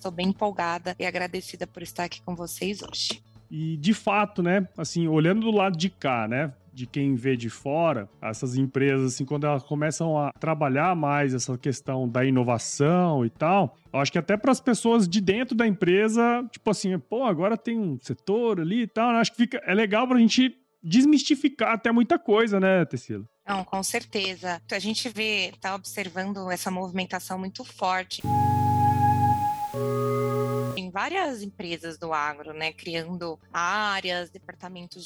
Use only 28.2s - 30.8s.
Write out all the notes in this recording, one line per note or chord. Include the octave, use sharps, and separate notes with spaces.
G2 B2 D3 G#5
B2 G#4 C#5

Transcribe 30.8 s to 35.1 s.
em várias empresas do agro, né? Criando áreas, departamentos